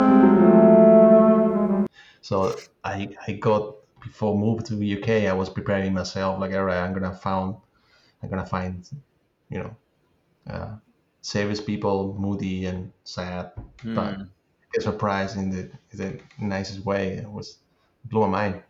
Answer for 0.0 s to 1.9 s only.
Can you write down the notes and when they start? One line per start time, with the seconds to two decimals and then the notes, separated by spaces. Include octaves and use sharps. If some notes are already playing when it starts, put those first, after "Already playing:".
Already playing: G#3 A3 C4
0.08 G3
0.23 F#3
0.37 F3 A3
1.53 G#3
1.68 G3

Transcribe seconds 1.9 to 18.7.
so I I got before moving to the UK I was preparing myself like all right I'm gonna found I'm gonna find you know uh, serious people moody and sad, mm. but get surprised in the, the nicest way. It was blew my mind.